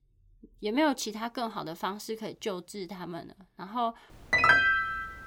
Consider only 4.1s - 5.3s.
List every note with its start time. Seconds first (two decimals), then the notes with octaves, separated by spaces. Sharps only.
4.33 B6
4.38 D#7
4.44 E6
4.49 G6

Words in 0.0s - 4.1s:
也没有其他更好的方式可以救治他们了。然后